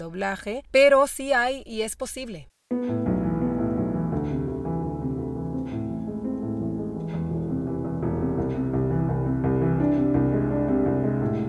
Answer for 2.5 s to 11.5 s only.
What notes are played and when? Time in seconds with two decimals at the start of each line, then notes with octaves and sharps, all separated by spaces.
2.71 B3
2.88 A2
3.06 B1
3.23 E3
3.41 B3
3.59 A2
3.77 B1
3.94 E3
4.12 D2
4.30 C3
4.47 D2
4.65 E3
4.83 D2
5.01 C3
5.18 D2
5.36 E3
5.54 C4
5.72 A2
5.89 A1
6.07 G#3
6.24 C4
6.42 A2
6.60 A1
6.78 G#3
6.96 E3
7.14 E2
7.31 E1
7.49 C3
7.67 E3
7.85 E2
8.03 E1
8.20 C3
8.38 C2
8.55 C3
8.74 C2
8.91 E3
9.09 C2
9.26 C3
9.44 C2
9.61 E3
9.80 D4
9.97 C3
10.14 C2
10.33 G#3
10.50 D4
10.68 C3
10.86 C2
11.04 G#3
11.22 A2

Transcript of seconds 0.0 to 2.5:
doblaje, pero sí hay y es posible.